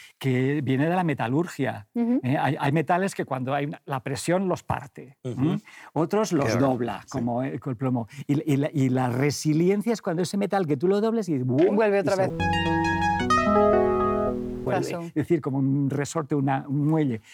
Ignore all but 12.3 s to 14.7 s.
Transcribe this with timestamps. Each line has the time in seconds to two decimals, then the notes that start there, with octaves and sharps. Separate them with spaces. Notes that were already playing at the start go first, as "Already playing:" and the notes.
Already playing: E3
12.39 F#2 G#5
12.53 A#5
12.65 E3 G#5
12.84 G#5
12.92 F#2
13.02 G#5
13.19 B2 F#5
13.30 D#5
13.38 E5
13.46 G#3
13.55 G#4
13.73 B2 F#4
14.00 G#3 G#4
14.27 B2